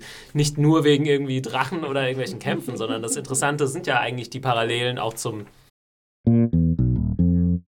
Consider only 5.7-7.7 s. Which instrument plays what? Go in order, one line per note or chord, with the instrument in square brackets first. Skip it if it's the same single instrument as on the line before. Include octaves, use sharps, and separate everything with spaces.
[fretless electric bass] A#2
E2
B1
D#1
F2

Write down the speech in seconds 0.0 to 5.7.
nicht nur wegen irgendwie Drachen oder irgendwelchen Kämpfen, sondern das Interessante sind ja eigentlich die Parallelen auch zum,